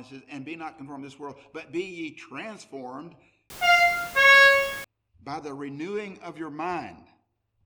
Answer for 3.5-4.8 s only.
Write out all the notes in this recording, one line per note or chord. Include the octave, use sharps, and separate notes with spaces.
F5
C#5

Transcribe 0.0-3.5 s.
It says, and be not conformed to this world, but be ye transformed